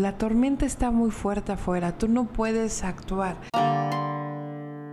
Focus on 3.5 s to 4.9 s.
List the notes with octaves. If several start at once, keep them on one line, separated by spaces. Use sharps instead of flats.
D3 G3 A#3 A#5
C6